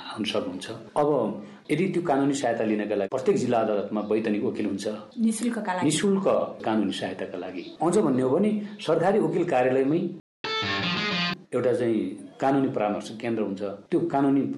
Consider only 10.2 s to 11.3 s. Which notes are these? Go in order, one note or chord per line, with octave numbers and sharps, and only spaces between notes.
A4
G2
F3
G#3
F3